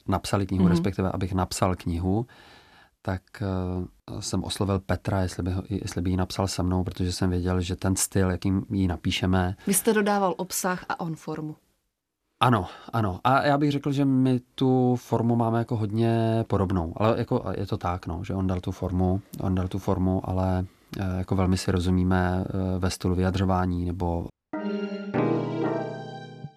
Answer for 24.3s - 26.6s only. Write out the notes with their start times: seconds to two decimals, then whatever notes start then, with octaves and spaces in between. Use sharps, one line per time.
24.53 G3 G#3 D#4 F6
25.14 B2 D#3 G#3 A#3 D4 E4 G4 A#4
25.62 A3 D#4 G4 G5